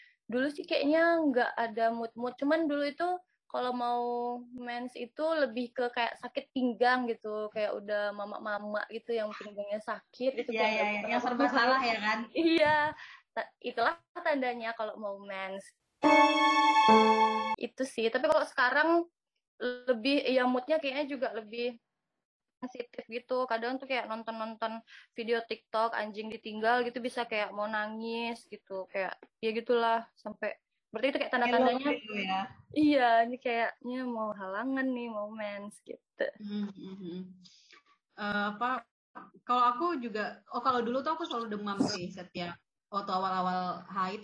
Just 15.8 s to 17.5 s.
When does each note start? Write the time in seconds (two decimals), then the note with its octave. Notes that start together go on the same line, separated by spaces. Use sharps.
16.04 D4 D#4 A5 C#6
16.88 A3 C5